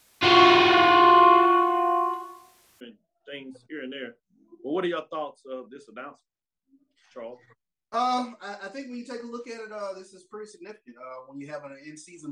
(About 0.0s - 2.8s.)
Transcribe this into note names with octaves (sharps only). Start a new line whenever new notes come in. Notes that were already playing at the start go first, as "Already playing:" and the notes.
F4 F#4